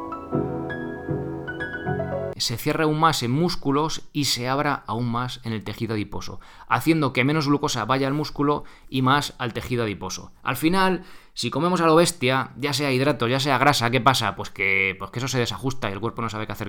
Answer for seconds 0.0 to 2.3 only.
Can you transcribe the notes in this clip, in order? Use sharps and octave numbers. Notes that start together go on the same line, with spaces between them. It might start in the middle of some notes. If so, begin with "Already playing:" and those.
Already playing: E2 E3 C#4 E4 B5 C#6
E6
E2 C#3 F#3 B3 E4
G#6
E2 C#3 F#3
F#6
G#6
F#6
F#2 C#3 F#3 F#5
E5
C#5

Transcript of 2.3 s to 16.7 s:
se cierre aún más en músculos y se abra aún más en el tejido adiposo, haciendo que menos glucosa vaya al músculo y más al tejido adiposo. Al final, si comemos a lo bestia, ya sea hidrato, ya sea grasa, ¿qué pasa? Pues que, pues que eso se desajusta y el cuerpo no sabe qué hacer